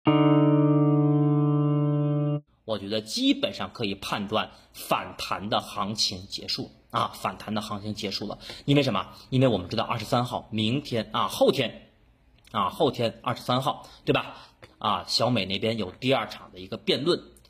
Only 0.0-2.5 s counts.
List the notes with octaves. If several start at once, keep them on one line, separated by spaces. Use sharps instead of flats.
D3 D#4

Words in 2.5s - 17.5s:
我觉得基本上可以判断反弹的行情结束啊，反弹的行情结束了。因为什么？因为我们知道二十三号，明天啊，后天啊，后天二十三号，对吧？啊，小美那边有第二场的一个辩论。